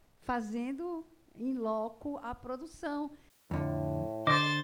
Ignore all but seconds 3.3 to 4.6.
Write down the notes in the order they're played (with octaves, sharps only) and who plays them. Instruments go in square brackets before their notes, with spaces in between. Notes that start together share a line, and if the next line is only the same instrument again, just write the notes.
[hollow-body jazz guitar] F2 D3 [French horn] A2
[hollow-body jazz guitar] D3 [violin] C5 A6 [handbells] D#5 D6